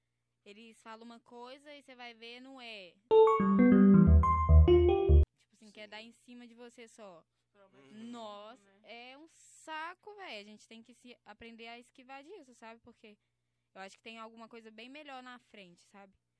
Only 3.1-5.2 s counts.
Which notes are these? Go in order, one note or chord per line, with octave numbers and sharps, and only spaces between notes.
A4
C#6
G3
B3
G3
E3
D#2
C6
D#2
F4
G4
D2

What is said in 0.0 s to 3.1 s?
eles falam uma coisa e você vai ver, não é.